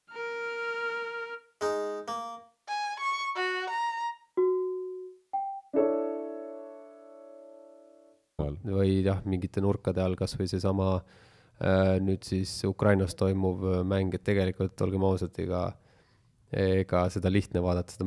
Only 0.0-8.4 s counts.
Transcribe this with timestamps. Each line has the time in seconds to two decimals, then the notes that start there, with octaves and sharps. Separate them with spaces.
0.11 A#4 F6
1.61 G#3 D#4
2.08 A#3
2.68 G#5
3.00 C#6
3.36 F#4
3.70 A#5
4.37 F#4
5.33 G5
5.73 D4 E4 A4 C#5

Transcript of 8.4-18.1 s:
moel. või jah, mingite nurkade all kas või seesama äh, Äh, nüüd siis Ukrainas toimuv äh, mäng, et tegelikult olgem ausad, ega ega seda lihtne vaadata, seda